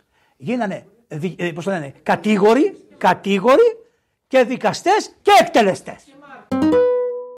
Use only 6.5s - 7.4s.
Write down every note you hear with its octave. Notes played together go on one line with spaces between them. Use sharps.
C4
D#4
B4